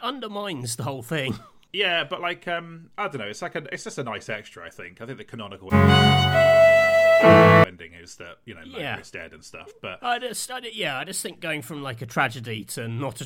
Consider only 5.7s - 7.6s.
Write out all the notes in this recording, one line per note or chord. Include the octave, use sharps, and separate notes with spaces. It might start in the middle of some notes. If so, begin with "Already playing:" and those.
Already playing: F#2 C#3 G#3
F#5
E5
G#2 E3 A3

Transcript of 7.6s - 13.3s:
ending is that you know yeah. is dead and stuff. But I just, I, yeah, I just think going from like a tragedy to not a